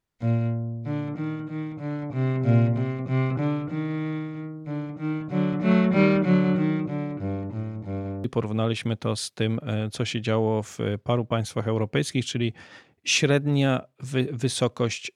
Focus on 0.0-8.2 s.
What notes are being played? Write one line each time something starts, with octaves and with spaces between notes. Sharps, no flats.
A#2
D3
D#3
D#3
D3
C3
A#2
C3
C3
D3
D#3
D3
D#3
D3 F#3
F#3 A3
D#3 G3
D3 F#3
D#3
D3
G2
A2
G2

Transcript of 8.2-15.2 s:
i porównaliśmy to z tym, co się działo w paru państwach europejskich, czyli średnia wy wysokość